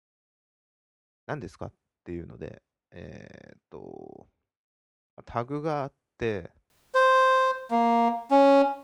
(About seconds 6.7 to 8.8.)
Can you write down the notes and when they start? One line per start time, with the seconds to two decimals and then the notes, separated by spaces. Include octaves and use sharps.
6.95 C5
7.71 A#3
8.31 C#4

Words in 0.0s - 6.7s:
何ですかっていうので、えーっと、タグがあって、